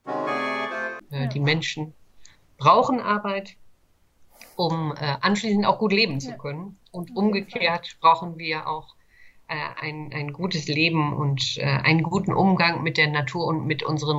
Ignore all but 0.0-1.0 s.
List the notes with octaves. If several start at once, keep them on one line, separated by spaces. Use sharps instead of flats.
C3 D#3 G#3 C#4 F#4
C3 A3 G#4 D5 G#5 C#6
A3 F4 C5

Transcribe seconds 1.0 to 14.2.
Äh, ja. Die Menschen brauchen Arbeit, um äh, anschließend auch gut leben zu können. Und umgekehrt brauchen wir auch ein, ein gutes Leben und äh, einen guten Umgang mit der Natur und mit unseren